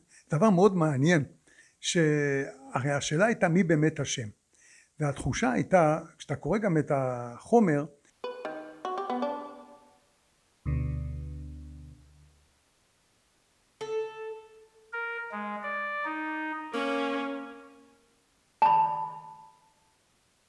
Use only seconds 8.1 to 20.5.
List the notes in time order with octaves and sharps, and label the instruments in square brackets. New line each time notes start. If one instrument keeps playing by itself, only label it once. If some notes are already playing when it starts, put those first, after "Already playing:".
[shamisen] B4
D#3
F#4
G4
B3
D4
[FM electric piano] D2 B2 D3
[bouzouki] A4
[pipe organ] A#4
G#3
D5
D#4
[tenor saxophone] A#3 [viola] C#4
[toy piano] A5 B5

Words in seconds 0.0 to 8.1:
דבר מאוד מעניין שהרי השאלה הייתה מי באמת השם? והתחושה הייתה כשאתה קורא גם את החומר